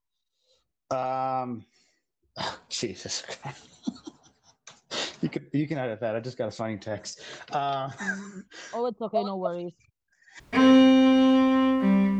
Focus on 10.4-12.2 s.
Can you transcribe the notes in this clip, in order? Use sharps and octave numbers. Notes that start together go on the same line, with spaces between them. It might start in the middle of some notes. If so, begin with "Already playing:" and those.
C4
G3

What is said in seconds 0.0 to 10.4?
Um, oh, Jesus. you can you can edit that. I just got a funny text. Uh, oh, it's okay. No worries.